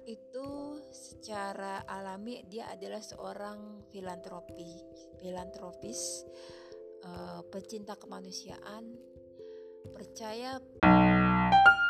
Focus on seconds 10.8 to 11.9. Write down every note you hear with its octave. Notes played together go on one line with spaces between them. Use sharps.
B1
G5
F6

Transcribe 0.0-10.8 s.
itu secara alami dia adalah seorang filantropi, filantropis, uh, pecinta kemanusiaan, percaya